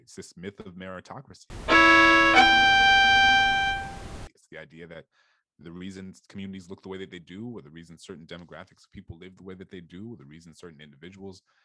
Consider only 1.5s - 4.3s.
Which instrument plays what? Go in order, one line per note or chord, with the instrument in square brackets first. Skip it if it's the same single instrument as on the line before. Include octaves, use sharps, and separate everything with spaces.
[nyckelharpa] E4 C#5
G5